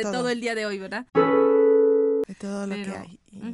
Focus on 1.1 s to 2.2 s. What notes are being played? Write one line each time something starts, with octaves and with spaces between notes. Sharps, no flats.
C#4 G#4 A4 B4